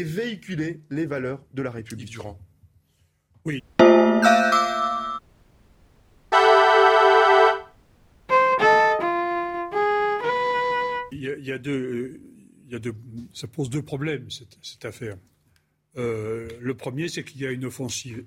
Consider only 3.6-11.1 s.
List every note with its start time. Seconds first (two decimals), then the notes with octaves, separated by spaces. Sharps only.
3.79 A3 A#3 F4 C5 E5
4.22 E5 F5 E6 F#6 G6
4.52 D6 E6
6.32 G4 A4 E5 F#5 B5 G6
8.30 C5
8.60 A4 D#5
9.01 F4
9.73 G#4
10.22 B4